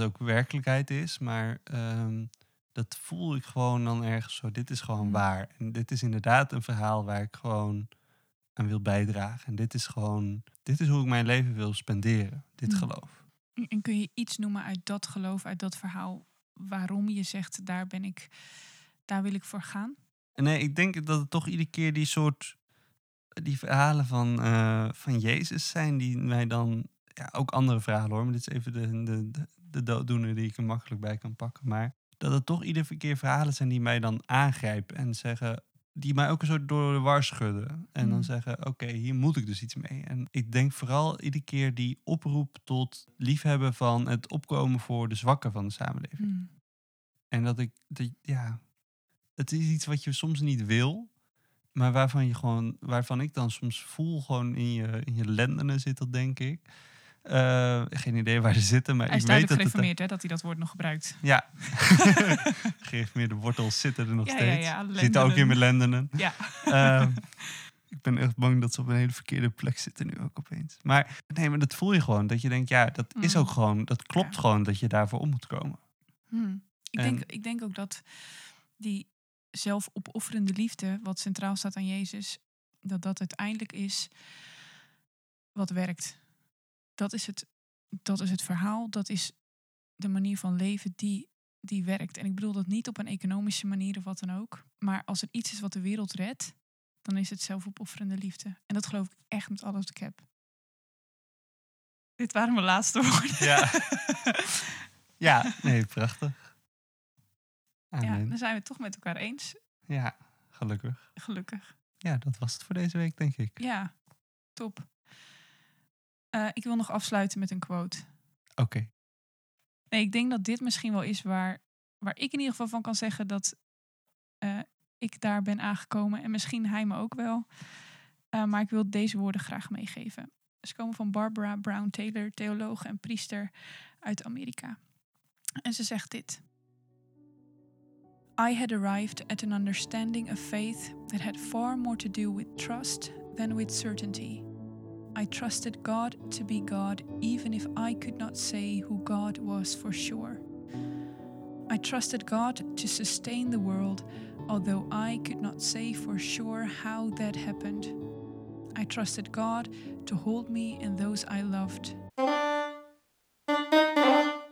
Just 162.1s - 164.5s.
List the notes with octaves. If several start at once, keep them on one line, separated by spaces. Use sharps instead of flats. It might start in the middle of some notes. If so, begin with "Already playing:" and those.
C4
D4
D4
D#4
D4
C4
D4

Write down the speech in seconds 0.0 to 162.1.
het ook werkelijkheid is. Maar ehm, dat voel ik gewoon dan ergens zo. Dit is gewoon Mm. waar. En dit is inderdaad een verhaal waar ik gewoon aan wil bijdragen. En dit is gewoon... Dit is hoe ik mijn leven wil spenderen. Dit Mm. geloof. En kun je iets noemen uit dat geloof, uit dat verhaal, waarom je zegt, daar ben ik, daar wil ik voor gaan? Nee, ik denk dat het toch iedere keer die soort die verhalen van, eh, van Jezus zijn die mij dan ja, ook andere verhalen hoor, maar dit is even de, de, de, dooddoener die ik er makkelijk bij kan pakken. Maar dat het toch iedere keer verhalen zijn die mij dan aangrijpen en zeggen, die mij ook een soort door de war schudden. En dan Mm. zeggen, oké, hier moet ik dus iets mee. En ik denk vooral iedere keer die oproep tot liefhebben van het opkomen voor de zwakken van de samenleving. Hmm. En dat ik, dat, ja, het is iets wat je soms niet wil, maar waarvan je gewoon, waarvan ik dan soms voel gewoon in je, in je lendenen zit dat, denk ik. Eh, geen idee waar ze zitten, maar Hij is ik weet dat duidelijk het... gereformeerd, hè, dat hij dat woord nog gebruikt. Ja, gereformeerde wortels zitten er nog Ja, steeds. ja, zitten ook in mijn lendenen. Ja. Ehm, ik ben echt bang dat ze op een hele verkeerde plek zitten nu ook opeens. Maar nee, maar dat voel je gewoon. Dat je denkt, ja, dat is Mm. ook gewoon, dat klopt gewoon dat je daarvoor om moet komen. Hmm. Ik, En- denk, ik denk ook dat die zelfopofferende liefde, wat centraal staat aan Jezus, dat dat uiteindelijk is wat werkt. Dat is het, dat is het verhaal, dat is de manier van leven die, die werkt. En ik bedoel dat niet op een economische manier of wat dan ook. Maar als er iets is wat de wereld redt, dan is het zelfopofferende liefde. En dat geloof ik echt met alles wat ik heb. Dit waren mijn laatste woorden. Ja. Ja, nee, prachtig. ja, Amen. dan zijn we het toch met elkaar eens. Ja, gelukkig. Gelukkig. Ja, dat was het voor deze week, denk ik. Ja, top. Eh, ik wil nog afsluiten met een quote. Oké. Nee, ik denk dat dit misschien wel is waar, waar ik in ieder geval van kan zeggen dat eh, ik daar ben aangekomen. En misschien hij me ook wel. Uh, maar ik wil deze woorden graag meegeven. Ze komen van Barbara Brown Taylor, theoloog en priester uit Amerika. En ze zegt dit. I had arrived at an understanding of faith that had far more to do with trust than with certainty. I trusted God to be God even if I could not say who God was for sure. I trusted God to sustain the world, although I could not say for sure how that happened. I trusted God to hold me and those I loved,